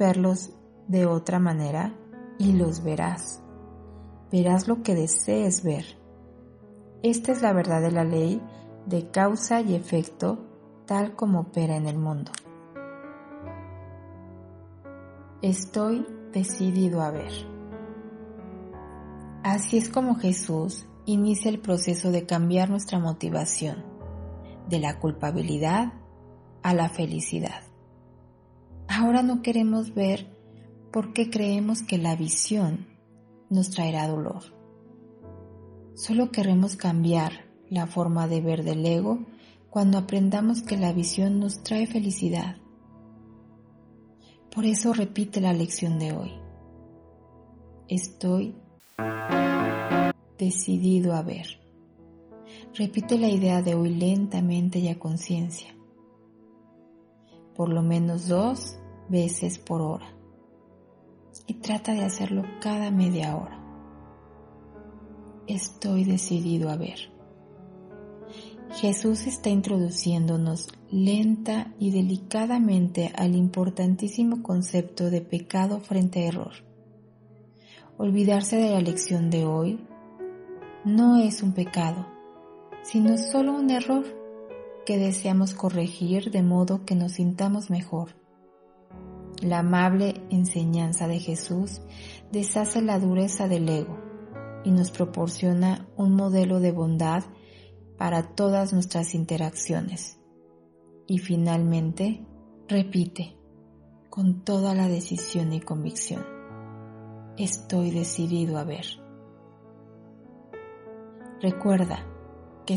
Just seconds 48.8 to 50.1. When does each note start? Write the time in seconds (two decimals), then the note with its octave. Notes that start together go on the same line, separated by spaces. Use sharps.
48.98 A2
49.29 F3 C#4 F4
49.59 A2
49.90 F3 C#4 F4